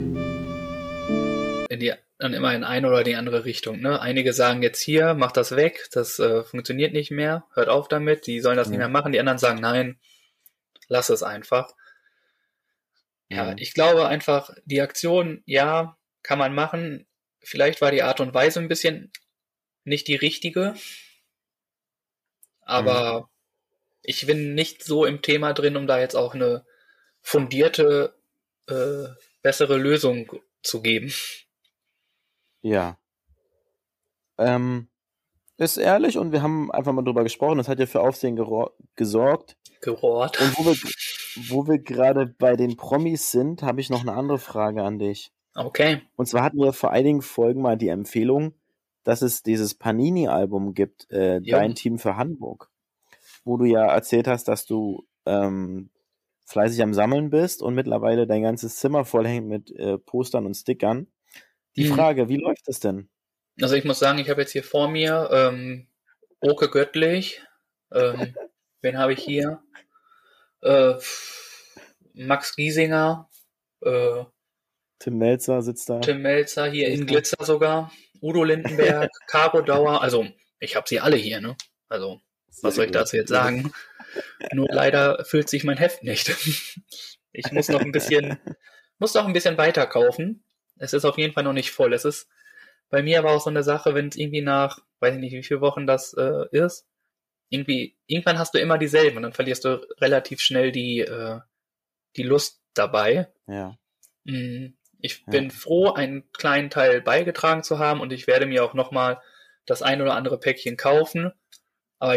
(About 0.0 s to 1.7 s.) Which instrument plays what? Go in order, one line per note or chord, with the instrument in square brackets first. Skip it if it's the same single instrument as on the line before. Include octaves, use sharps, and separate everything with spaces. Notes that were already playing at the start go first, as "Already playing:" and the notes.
Already playing: [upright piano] E2 C3 F3
[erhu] D5
D5
[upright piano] D3 A3 E4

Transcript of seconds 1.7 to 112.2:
in die dann immer in eine oder die andere Richtung. Ne? Einige sagen jetzt hier, mach das weg, das äh, funktioniert nicht mehr, hört auf damit, die sollen das ja. nicht mehr machen. Die anderen sagen nein, lass es einfach. Ja, ich glaube einfach, die Aktion, ja, kann man machen. Vielleicht war die Art und Weise ein bisschen nicht die richtige, aber mhm. ich bin nicht so im Thema drin, um da jetzt auch eine fundierte, äh, bessere Lösung zu geben. Ja. Ähm, ist ehrlich und wir haben einfach mal drüber gesprochen. Das hat ja für Aufsehen gesorgt. Gerohrt. Und wo wir, wo wir gerade bei den Promis sind, habe ich noch eine andere Frage an dich. Okay. Und zwar hatten wir vor einigen Folgen mal die Empfehlung, dass es dieses Panini-Album gibt, äh, Dein Team für Hamburg, wo du ja erzählt hast, dass du ähm, fleißig am Sammeln bist und mittlerweile dein ganzes Zimmer vollhängt mit äh, Postern und Stickern. Die mhm. Frage, wie läuft es denn? Also ich muss sagen, ich habe jetzt hier vor mir ähm, Oke Göttlich. Ähm, wen habe ich hier? Äh, Max Giesinger. Äh, Tim Melzer sitzt da. Tim Melzer hier in Glitzer sogar. Udo Lindenberg, Caro Dauer. Also ich habe sie alle hier, ne? Also was soll ich dazu jetzt sagen? Nur leider füllt sich mein Heft nicht. Ich muss noch ein bisschen, muss noch ein bisschen weiter kaufen. Es ist auf jeden Fall noch nicht voll. Es ist bei mir aber auch so eine Sache, wenn es irgendwie nach, weiß ich nicht, wie viele Wochen das äh, ist, irgendwie, irgendwann hast du immer dieselben und dann verlierst du relativ schnell die, äh, die Lust dabei. Ja. Mm, ich ja. bin froh, einen kleinen Teil beigetragen zu haben und ich werde mir auch nochmal das ein oder andere Päckchen kaufen. Aber